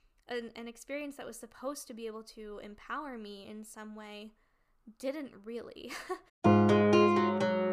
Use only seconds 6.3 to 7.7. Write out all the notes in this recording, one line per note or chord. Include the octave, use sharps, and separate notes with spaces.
G#2 F4
G#3
F4
F#3
F#3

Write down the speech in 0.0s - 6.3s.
an, an experience that was supposed to be able to empower me in some way, didn't really.